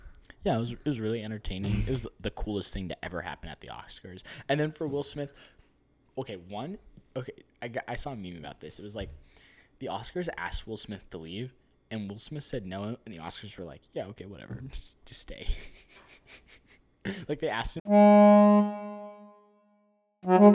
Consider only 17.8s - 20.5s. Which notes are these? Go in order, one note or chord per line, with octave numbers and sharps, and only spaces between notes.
G#3
F#3
G#3